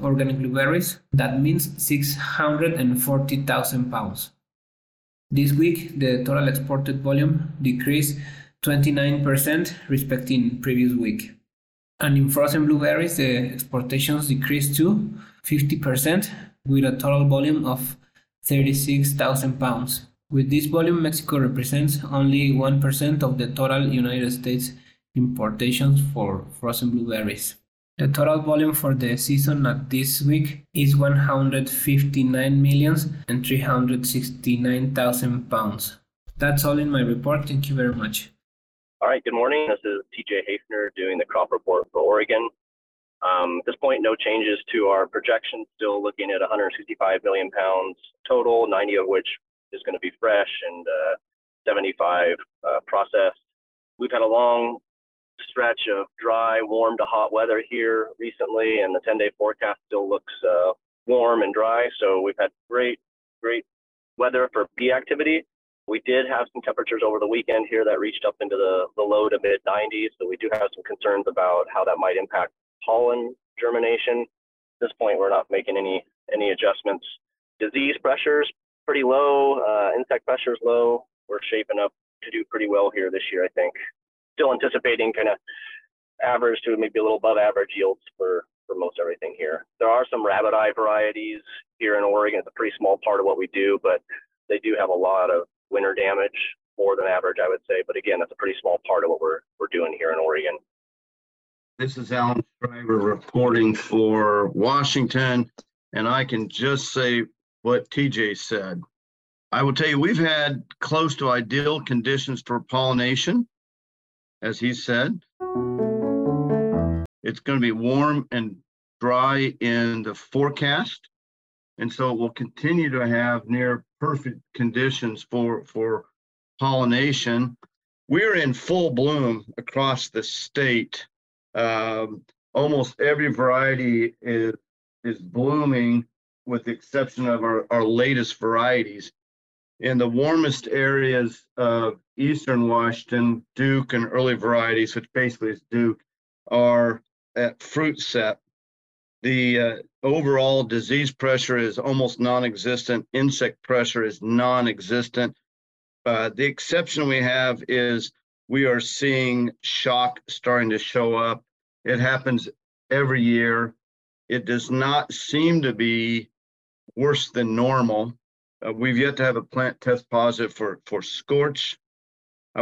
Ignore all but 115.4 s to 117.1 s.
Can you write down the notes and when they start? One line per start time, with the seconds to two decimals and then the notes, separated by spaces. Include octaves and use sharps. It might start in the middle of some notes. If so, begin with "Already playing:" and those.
Already playing: F#4
115.55 B2
115.78 A3
116.02 C#4
116.25 D3
116.50 A3
116.72 E2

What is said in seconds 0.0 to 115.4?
organic blueberries, that means 640,000 pounds. This week, the total exported volume decreased 29% respecting previous week. And in frozen blueberries, the exportations decreased to 50% with a total volume of 36,000 pounds. With this volume, Mexico represents only 1% of the total United States importations for frozen blueberries. The total volume for the season at this week is 159 millions and 369,000 pounds. That's all in my report. Thank you very much. All right, good morning. This is TJ Hafner doing the crop report for Oregon. Um, at this point, no changes to our projections. Still looking at 165 million pounds total, 90 of which is going to be fresh and uh, 75 uh, processed. We've had a long stretch of dry, warm to hot weather here recently, and the 10 day forecast still looks uh, warm and dry. So we've had great, great weather for bee activity. We did have some temperatures over the weekend here that reached up into the, the low to mid 90s. So we do have some concerns about how that might impact pollen germination. At this point, we're not making any any adjustments. Disease pressures pretty low. Uh, insect pressures low. We're shaping up to do pretty well here this year, I think still anticipating kind of average to maybe a little above average yields for for most everything here. There are some rabbit eye varieties here in Oregon. It's a pretty small part of what we do, but they do have a lot of winter damage, more than average, I would say. But again, that's a pretty small part of what we're we're doing here in Oregon. This is Alan Schreiber reporting for Washington, and I can just say what TJ said. I will tell you, we've had close to ideal conditions for pollination as he said.